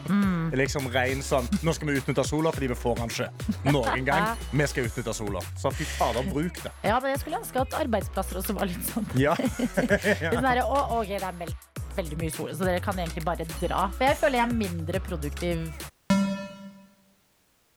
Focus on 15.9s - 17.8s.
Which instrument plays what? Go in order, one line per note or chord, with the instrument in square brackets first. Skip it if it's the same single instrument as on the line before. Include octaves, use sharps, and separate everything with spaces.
[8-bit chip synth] G3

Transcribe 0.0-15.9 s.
Mm. Det er liksom ren sånn Nå skal vi utnytte sola fordi vi får den ikke noen gang. Vi skal utnytte sola. Så fy fader, bruk det. Ja, men jeg skulle ønske at arbeidsplasser også var litt sånn. Ja. ja. sånn her, å, okay, det er meldt veldig mye sol, så dere kan egentlig bare dra. For jeg føler jeg er mindre produktiv.